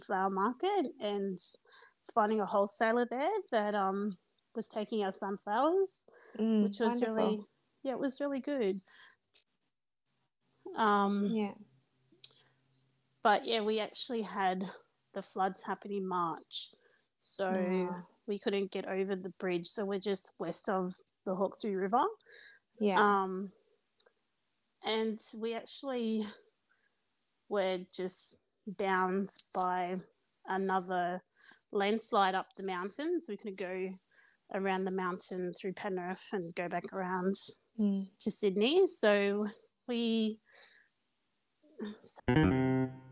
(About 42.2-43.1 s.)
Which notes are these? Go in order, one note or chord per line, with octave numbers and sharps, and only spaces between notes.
B2
D#3
F#2
C3